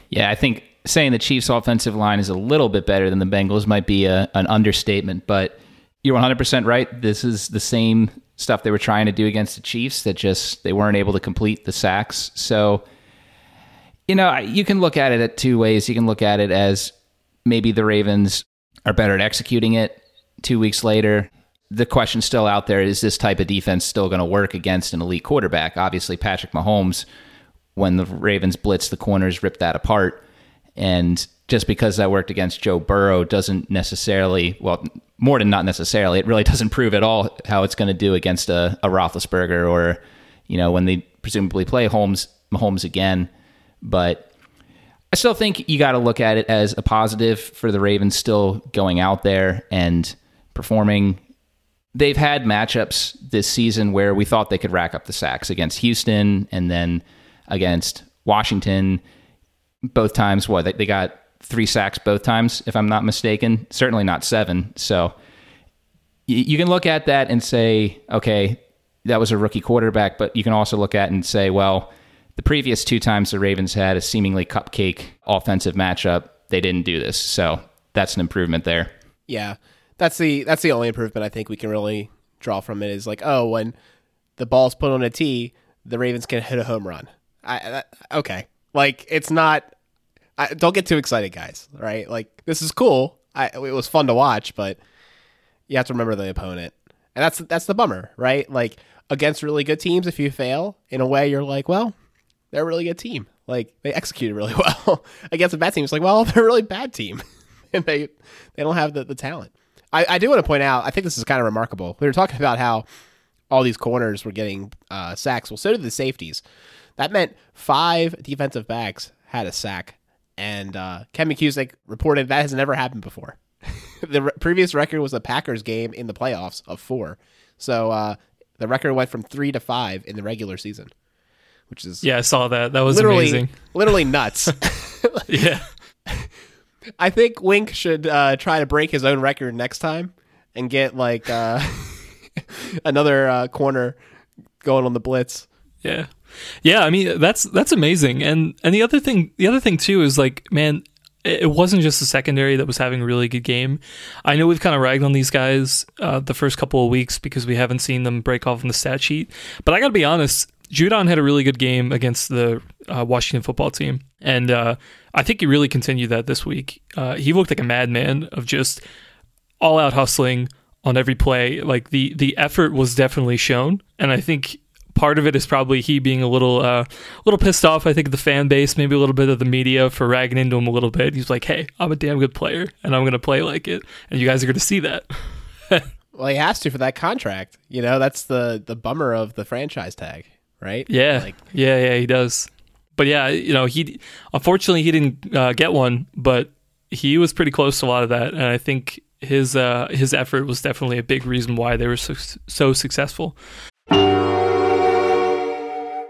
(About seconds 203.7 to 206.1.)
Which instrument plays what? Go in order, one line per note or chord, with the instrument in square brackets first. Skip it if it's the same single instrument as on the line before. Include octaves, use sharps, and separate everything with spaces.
[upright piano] G2 F7 [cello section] D4 G#4 A#4 [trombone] F#4 [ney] F#5